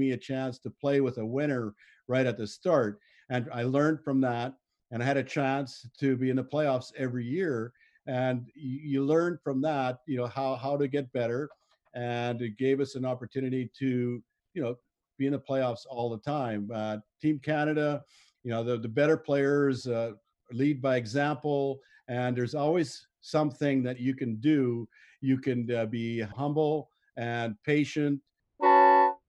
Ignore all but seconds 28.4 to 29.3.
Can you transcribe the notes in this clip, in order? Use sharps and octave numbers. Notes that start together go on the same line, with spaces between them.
C#4 F#4 B4 A5